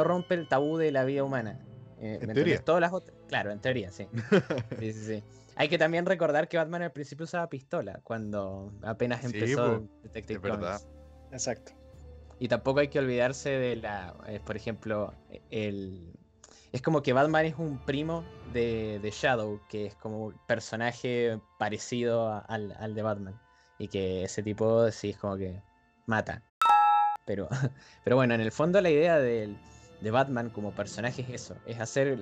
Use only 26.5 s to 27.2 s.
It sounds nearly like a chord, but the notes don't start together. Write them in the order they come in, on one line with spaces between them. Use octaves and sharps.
E6 A#5 G#5